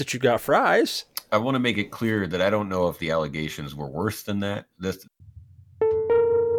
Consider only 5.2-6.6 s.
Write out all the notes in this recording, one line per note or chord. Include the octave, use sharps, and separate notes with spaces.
A4
A#4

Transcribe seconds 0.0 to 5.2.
that you got fries. I want to make it clear that I don't know if the allegations were worse than that. This